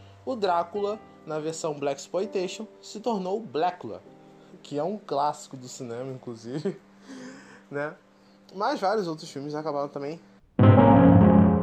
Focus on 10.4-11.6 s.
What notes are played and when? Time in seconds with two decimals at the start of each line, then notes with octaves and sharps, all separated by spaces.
10.59 G#2 B2 C4
10.77 G#1 A#3 C#4
10.93 C2 F3 C#4
11.05 F2 G#2
11.21 E1 F#2 G#3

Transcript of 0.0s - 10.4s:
o Drácula na versão black exploitation se tornou Blackula, que é um clássico do cinema, inclusive, né? Mas vários outros filmes acabaram também